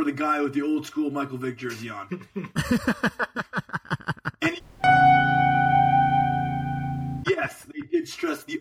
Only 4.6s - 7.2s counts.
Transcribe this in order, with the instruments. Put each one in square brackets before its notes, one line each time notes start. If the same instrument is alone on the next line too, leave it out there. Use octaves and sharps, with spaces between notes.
[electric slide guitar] E2 C#3 [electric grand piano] F#5 [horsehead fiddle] G5